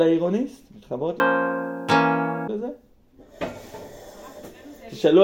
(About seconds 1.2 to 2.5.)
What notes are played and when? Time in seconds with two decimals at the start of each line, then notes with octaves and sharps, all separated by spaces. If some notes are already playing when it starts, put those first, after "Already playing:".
Already playing: F3 A#3 C#4 C5
1.89 E3 A#3 C#4